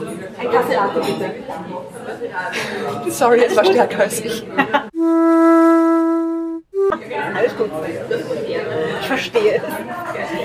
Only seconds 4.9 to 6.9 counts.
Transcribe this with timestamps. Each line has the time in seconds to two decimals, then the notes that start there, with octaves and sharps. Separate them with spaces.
4.95 E4
6.74 G4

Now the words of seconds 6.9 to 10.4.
Alles gut. Ich verstehe.